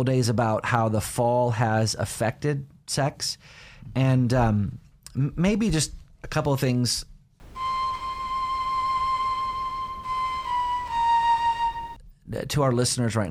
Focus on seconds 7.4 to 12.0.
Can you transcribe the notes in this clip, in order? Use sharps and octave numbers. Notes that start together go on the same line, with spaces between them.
C6
C6
C6
B5
A#5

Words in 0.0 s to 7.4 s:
days about how the fall has affected sex. And um, maybe just a couple of things